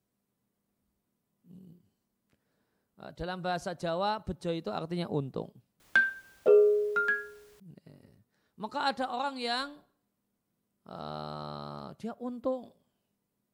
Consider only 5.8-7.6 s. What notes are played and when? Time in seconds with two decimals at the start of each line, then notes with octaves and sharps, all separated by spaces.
5.96 G6
6.46 G#4 B4 D#5
6.96 F6
7.08 G#6